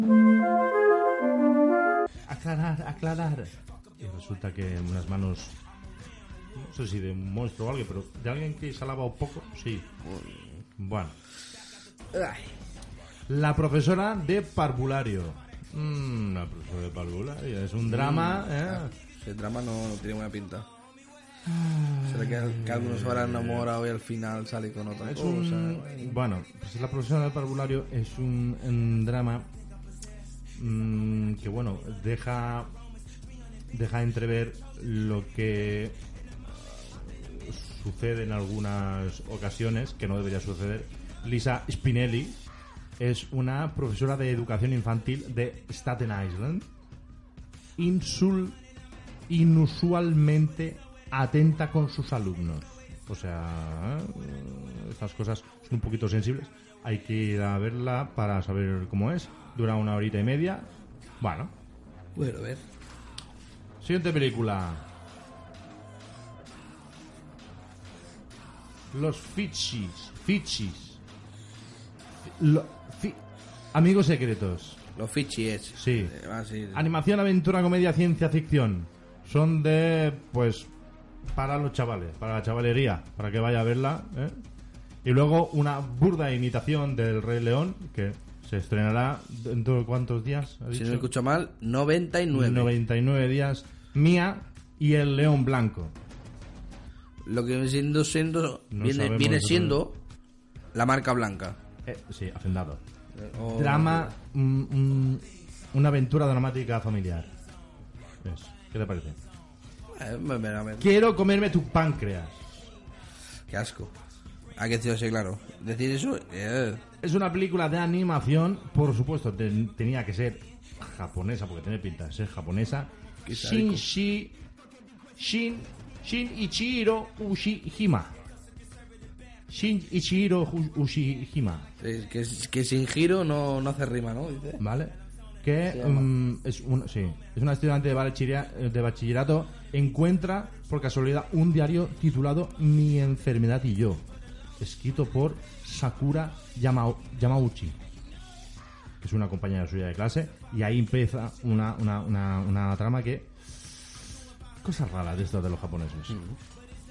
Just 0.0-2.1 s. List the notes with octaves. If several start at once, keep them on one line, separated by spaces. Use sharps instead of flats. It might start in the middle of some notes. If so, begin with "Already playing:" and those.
Already playing: A3
C5
C5
F4
C5
G#4
F4
C5
B3 D4
D4
D4
F4
G#4